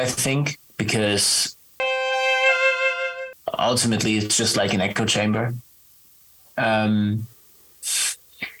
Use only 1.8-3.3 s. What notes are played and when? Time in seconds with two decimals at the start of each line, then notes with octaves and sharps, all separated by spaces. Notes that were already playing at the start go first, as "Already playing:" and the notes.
Already playing: C5 G5
2.11 G5
2.49 F5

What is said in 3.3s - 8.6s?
ultimately it's just like an echo chamber. Um,